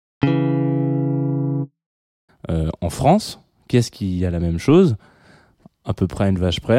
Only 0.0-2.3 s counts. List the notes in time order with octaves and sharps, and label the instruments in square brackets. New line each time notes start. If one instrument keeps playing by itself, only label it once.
[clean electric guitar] C#3 E3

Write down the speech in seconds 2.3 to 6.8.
euh, en France, qu'est-ce qui a la même chose? À peu près une vache près.